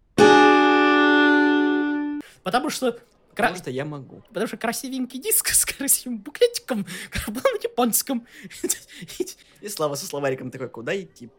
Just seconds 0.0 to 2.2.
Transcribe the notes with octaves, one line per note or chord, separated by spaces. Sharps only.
D4 F#4 G#4